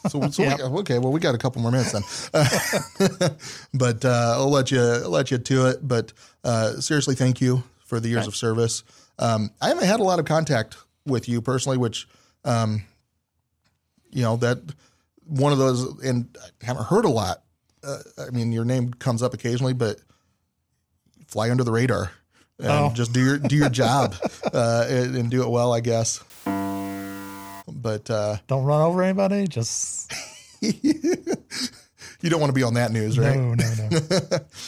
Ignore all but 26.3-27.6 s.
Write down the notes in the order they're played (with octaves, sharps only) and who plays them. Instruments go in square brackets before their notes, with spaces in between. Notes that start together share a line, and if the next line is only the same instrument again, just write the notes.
[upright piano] G2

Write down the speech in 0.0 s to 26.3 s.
So, so Yeah. we okay. Well, we got a couple more minutes then, but uh, I'll let you let you to it. But uh, seriously, thank you for the years of service. Um, I haven't had a lot of contact with you personally, which um, you know that one of those, and I haven't heard a lot. Uh, I mean, your name comes up occasionally, but fly under the radar. And Oh. just do your do your job uh, and, and do it well, I guess.